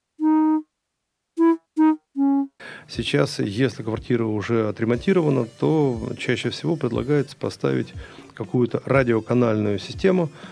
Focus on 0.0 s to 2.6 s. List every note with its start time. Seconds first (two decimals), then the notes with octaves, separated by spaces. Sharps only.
0.20 D#4
1.38 E4
1.77 D#4
2.17 C#4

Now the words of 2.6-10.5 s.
сейчас, если квартира уже отремонтирована, то чаще всего предлагается поставить какую-то радиоканальную систему,